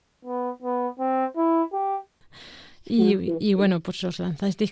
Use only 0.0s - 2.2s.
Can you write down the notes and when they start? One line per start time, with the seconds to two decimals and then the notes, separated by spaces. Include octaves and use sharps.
0.25 B3
0.62 B3
0.99 C4
1.37 E4
1.73 G4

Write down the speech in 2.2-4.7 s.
Y, y bueno, pues os lanzasteis